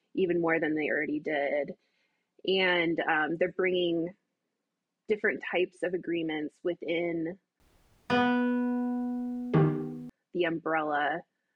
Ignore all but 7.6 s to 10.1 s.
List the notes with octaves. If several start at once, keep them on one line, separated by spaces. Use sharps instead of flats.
B3
D#3 D#4 G4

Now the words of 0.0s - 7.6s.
even more than they already did, and um, they're bringing different types of agreements within